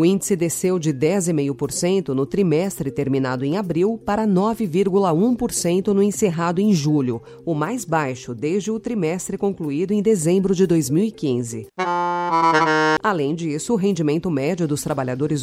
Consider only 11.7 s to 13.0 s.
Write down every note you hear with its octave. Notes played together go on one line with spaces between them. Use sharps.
F#3
F3
E3
E3
D#3
E3
D#3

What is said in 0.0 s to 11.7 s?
índice desceu de 10,5% no trimestre terminado em abril para 9,1% no encerrado em julho, o mais baixo desde o trimestre concluído em dezembro de 2015.